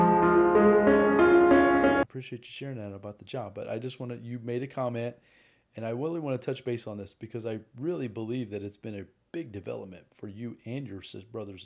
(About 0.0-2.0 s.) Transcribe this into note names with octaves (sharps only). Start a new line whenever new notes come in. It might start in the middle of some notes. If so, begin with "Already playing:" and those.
Already playing: F3 G#3
F4
G#3
C#4
F4
C#4
C#4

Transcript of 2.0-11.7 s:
appreciate you sharing that about the job, but I just want to you made a comment, and I really want to touch base on this because I really believe that it's been a big development for you and your brothers